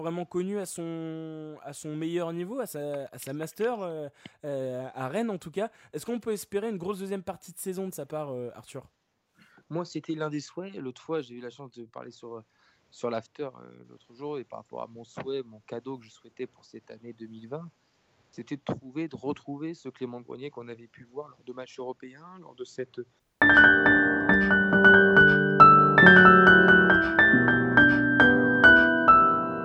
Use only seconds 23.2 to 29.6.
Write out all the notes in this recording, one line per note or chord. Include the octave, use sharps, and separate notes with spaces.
D4 A6
G6
F#6
G6
D4 A6
G3 A6
F#6
G3 F#6
F#6
G6
D3 F#6
D3 E6
A6
F#3 G6
F#6
E6
E4 F#6
F#6
E4 G6
A6
B2
G6
D4 G6
B3 G6
E4 F#6
E4 E6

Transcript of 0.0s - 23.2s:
vraiment connu à son, à son meilleur niveau, à sa, à sa master, euh, euh, à Rennes en tout cas. Est-ce qu'on peut espérer une grosse deuxième partie de saison de sa part, Arthur? Moi, c'était l'un des souhaits. L'autre fois, j'ai eu la chance de parler sur, sur l'after l'autre jour, et par rapport à mon souhait, mon cadeau que je souhaitais pour cette année 2020, c'était de trouver, de retrouver ce Clément Grenier qu'on avait pu voir lors de matchs européens, lors de cette